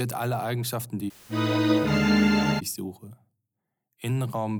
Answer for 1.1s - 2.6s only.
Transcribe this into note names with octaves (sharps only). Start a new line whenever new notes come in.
A2 D#4 B4 D#6
D#2 D3 G#3 A5 F6 C7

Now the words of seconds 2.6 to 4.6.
ich suche. Innenraum